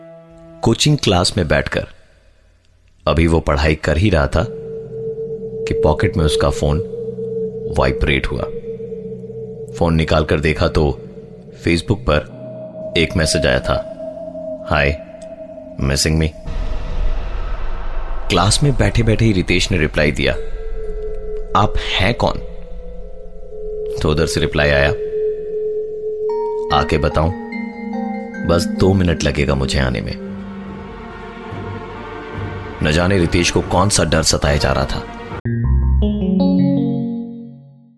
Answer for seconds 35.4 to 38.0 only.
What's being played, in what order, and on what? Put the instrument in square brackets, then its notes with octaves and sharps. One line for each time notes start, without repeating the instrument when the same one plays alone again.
[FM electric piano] A#2
C2
C2
G#3
F#3
C#4
C#3
A#3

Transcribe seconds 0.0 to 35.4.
कोचिंग क्लास में बैठकर। अभी वो पढ़ाई कर ही रहा था कि पॉकेट में उसका फ़ोन वाइब्रेट हुआ। फ़ोन निकालकर देखा तो फेसबुक पर एक मैसेज आया था। हाय, मिसिंग मी। क्लास में बैठे बैठे ही रितेश ने रिप्लाई दिया। आप हैं कौन? तो उधर से रिप्लाई आया। आके बताऊँ, बस दो मिनट लगेगा मुझे आने में। न जाने रितेश को कौन सा डर सताया जा रहा था।